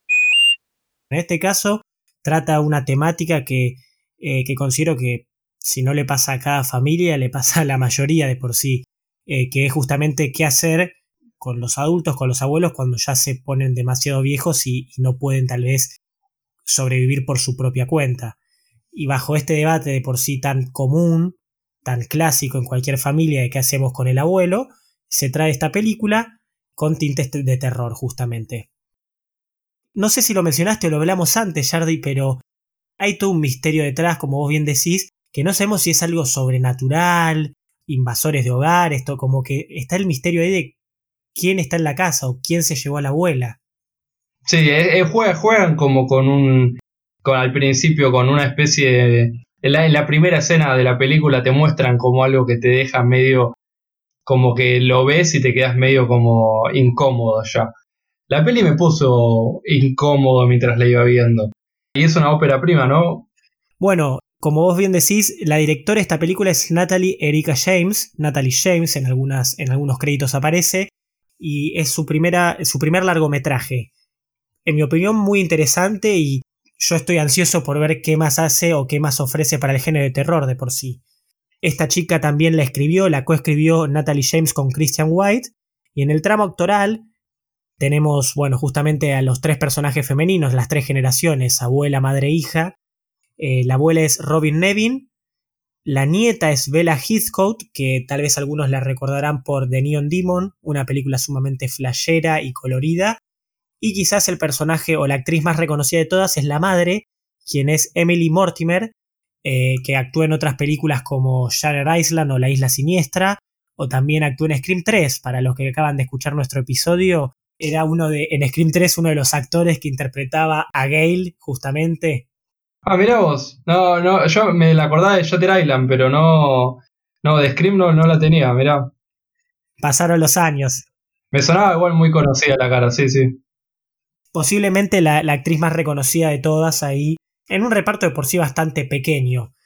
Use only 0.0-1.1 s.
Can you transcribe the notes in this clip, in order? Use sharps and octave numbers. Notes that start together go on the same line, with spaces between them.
D#7
F7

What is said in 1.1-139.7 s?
En este caso, trata una temática que, eh, que considero que si no le pasa a cada familia, le pasa a la mayoría de por sí, eh, que es justamente qué hacer con los adultos, con los abuelos, cuando ya se ponen demasiado viejos y, no pueden tal vez sobrevivir por su propia cuenta. Y bajo este debate de por sí tan común, tan clásico en cualquier familia de qué hacemos con el abuelo, se trae esta película con tintes de terror justamente. No sé si lo mencionaste o lo hablamos antes, Jardy, pero hay todo un misterio detrás, como vos bien decís, que no sabemos si es algo sobrenatural, invasores de hogar, esto como que está el misterio ahí de quién está en la casa o quién se llevó a la abuela. Sí, eh, eh, juegan, como con un, con al principio con una especie de... En la, en la primera escena de la película te muestran como algo que te deja medio como que lo ves y te quedas medio como incómodo ya. La peli me puso incómodo mientras la iba viendo. Y es una ópera prima, ¿no? Bueno, como vos bien decís, la directora de esta película es Natalie Erika James. Natalie James en, algunas, en algunos créditos aparece. Y es su, primera, su primer largometraje. En mi opinión, muy interesante y yo estoy ansioso por ver qué más hace o qué más ofrece para el género de terror de por sí. Esta chica también la escribió, la coescribió Natalie James con Christian White. Y en el tramo actoral tenemos, bueno, justamente a los tres personajes femeninos, las tres generaciones, abuela, madre, e hija, eh, la abuela es Robin Nevin. La nieta es Bella Heathcote, que tal vez algunos la recordarán por The Neon Demon, una película sumamente flashera y colorida. Y quizás el personaje o la actriz más reconocida de todas es la madre, quien es Emily Mortimer, eh, que actúa en otras películas como Shutter Island o La Isla Siniestra, o también actúa en Scream 3. Para los que acaban de escuchar nuestro episodio, era uno de, en Scream 3 uno de los actores que interpretaba a Gail, justamente, Ah, mirá vos. No, no, yo me la acordaba de Shutter Island, pero no, No, de Scream no, no la tenía, mirá. Pasaron los años. Me sonaba igual muy conocida la cara, sí, sí. Posiblemente la, la actriz más reconocida de todas ahí, en un reparto de por sí bastante pequeño.